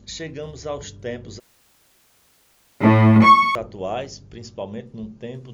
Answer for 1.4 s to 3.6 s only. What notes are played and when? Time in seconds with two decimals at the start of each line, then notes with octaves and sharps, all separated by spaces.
2.80 A2
3.24 C#6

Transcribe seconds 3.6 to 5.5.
atuais, principalmente num tempo